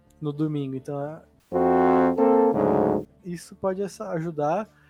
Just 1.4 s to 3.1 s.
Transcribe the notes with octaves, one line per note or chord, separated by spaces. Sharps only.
F2 C4 F#4
A#3 C4 A4
D2 G#2 C#3 F#3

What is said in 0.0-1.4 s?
no domingo. Então,